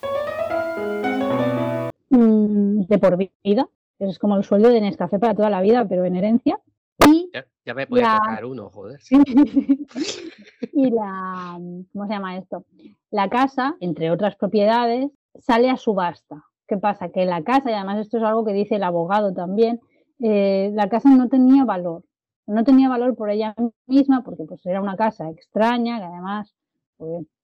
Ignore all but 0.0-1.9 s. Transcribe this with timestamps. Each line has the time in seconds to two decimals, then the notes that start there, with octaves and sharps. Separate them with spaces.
0.03 C#5
0.15 D5
0.27 D#5
0.39 E5
0.50 E4 F5
0.77 G#3
1.03 C4 F#5
1.21 C#5
1.30 B2
1.39 D5
1.57 E4